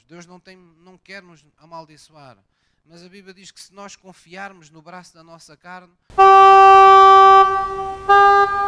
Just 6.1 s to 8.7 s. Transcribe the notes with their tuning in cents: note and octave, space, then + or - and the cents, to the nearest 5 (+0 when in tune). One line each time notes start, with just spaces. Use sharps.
G4 -20
G4 +40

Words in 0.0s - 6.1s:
Deus não, tem, não quer nos amaldiçoar, mas a Bíblia diz que se nós confiarmos no braço da nossa carne,